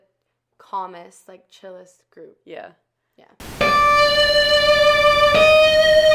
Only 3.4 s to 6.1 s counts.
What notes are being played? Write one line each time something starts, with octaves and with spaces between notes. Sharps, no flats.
D5
D#5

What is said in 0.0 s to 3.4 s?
calmest, like chillest group. Yeah. Yeah.